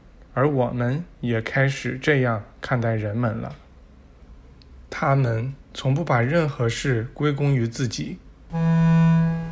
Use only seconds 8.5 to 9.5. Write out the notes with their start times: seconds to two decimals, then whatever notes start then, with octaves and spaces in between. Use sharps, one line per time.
8.53 E3